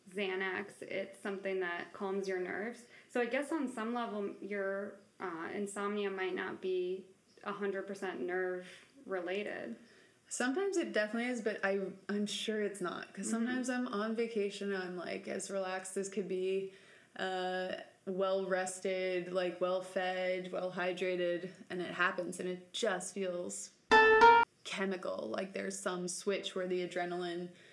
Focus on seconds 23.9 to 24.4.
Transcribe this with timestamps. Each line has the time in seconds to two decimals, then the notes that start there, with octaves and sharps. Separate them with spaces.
23.91 A4
24.21 A#4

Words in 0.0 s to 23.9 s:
Xanax. It's something that calms your nerves. So I guess on some level, your uh, insomnia might not be 100% nerve related. Sometimes it definitely is, but I I'm sure it's not because sometimes I'm on vacation and I'm like as relaxed as could be, uh, well rested, like well fed, well hydrated, and it happens and it just feels